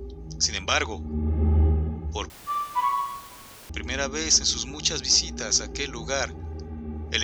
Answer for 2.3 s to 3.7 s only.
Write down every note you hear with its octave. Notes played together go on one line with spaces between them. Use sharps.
D6
B5
C#6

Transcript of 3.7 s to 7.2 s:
primera vez en sus muchas visitas a aquel lugar, El